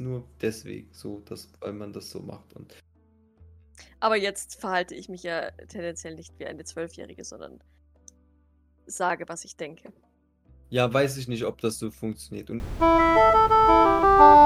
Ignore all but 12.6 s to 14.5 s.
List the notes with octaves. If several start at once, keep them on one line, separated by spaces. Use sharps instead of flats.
E4
E5
A4
A4
A4
E4
G4
G4
D4